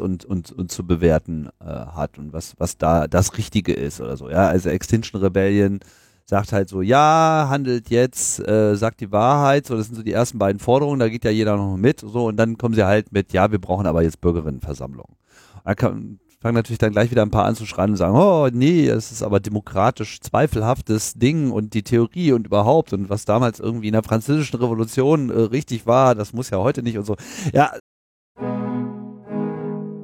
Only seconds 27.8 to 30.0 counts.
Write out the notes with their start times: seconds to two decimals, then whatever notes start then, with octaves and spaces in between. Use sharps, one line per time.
28.38 B2 G#3 B3
29.28 D#3 G#3 B3